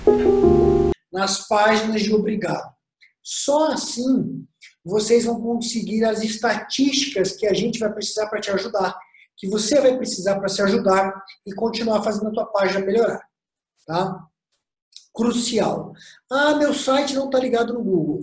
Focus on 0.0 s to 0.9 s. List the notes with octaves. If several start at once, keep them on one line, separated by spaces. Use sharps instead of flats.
B3 G#4
G4
D2 F4
G4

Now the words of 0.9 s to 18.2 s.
nas páginas de obrigado. Só assim vocês vão conseguir as estatísticas que a gente vai precisar para te ajudar, que você vai precisar para se ajudar e continuar fazendo a tua página melhorar. Tá? Crucial. Ah, meu site não está ligado no Google.